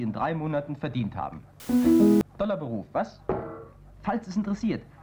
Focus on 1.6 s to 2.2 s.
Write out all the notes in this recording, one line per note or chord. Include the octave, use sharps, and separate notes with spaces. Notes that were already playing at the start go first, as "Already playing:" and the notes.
B3
E4
G#3